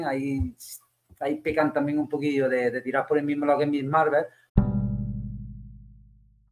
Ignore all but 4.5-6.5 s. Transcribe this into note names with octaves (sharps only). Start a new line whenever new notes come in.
G#1 B2 G3 G#3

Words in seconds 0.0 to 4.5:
Ahí, ahí pecan también un poquillo de, tirar por el mismo lado que Miss Marvel,